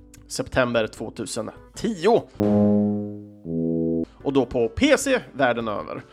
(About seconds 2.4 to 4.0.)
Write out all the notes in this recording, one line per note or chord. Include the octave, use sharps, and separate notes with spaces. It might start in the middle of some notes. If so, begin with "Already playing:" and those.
Already playing: G#2
E2